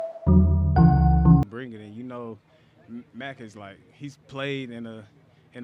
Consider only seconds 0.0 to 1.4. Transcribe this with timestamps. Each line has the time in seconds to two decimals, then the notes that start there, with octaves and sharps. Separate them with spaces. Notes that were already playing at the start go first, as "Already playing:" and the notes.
Already playing: E5
0.27 E2 D3 F#3
0.76 C#2 C#3 E3 F#5
1.25 C#3 E3